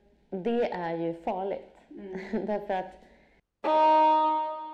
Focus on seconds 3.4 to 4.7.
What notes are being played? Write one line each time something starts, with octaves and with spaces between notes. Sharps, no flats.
D#4